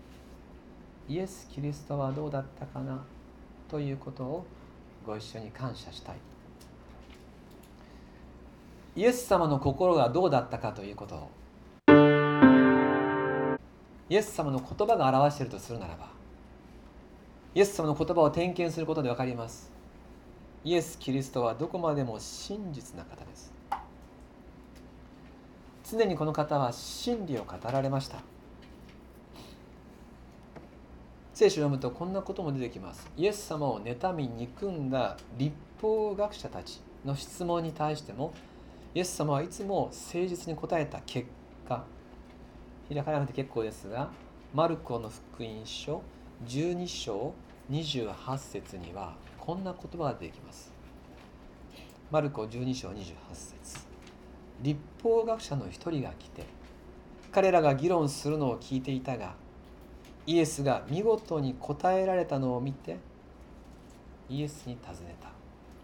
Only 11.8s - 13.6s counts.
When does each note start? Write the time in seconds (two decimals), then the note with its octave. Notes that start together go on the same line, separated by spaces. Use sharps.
11.88 D3 D4
12.42 C3 C4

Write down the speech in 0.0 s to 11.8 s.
イエス・キリストはどうだったかなということをご一緒に感謝したい。イエス様の心がどうだったかということを